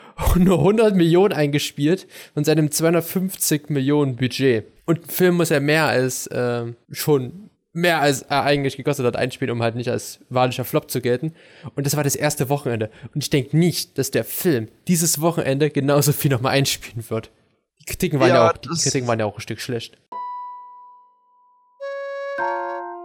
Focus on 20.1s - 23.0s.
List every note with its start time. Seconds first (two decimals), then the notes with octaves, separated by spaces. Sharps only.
20.12 B5
21.80 C#5
22.38 F4 A5 A#5 G6